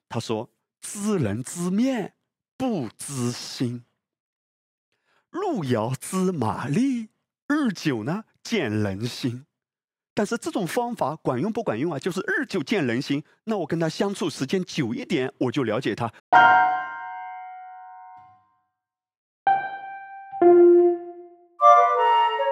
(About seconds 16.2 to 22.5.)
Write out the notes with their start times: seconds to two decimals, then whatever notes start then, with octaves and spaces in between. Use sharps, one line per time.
16.33 F#5 A#5 C6 F6 G6
19.47 G5
20.42 F4
21.61 D5 F5 C6 D6
21.74 B4
21.95 A4 A#5
22.37 C#5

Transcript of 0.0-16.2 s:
他说：“知人知面不知心，路遥知马力，日久呢见人心。”但是这种方法管用不管用啊？就是日久见人心。那我跟他相处时间久一点，我就了解他。